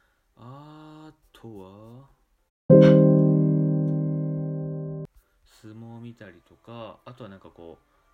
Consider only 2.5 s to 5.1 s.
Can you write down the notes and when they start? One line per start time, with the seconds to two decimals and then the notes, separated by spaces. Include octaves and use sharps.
2.69 D#3 G3 C4 C5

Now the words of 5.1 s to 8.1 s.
相撲を見たりとか、あとはなんかこう、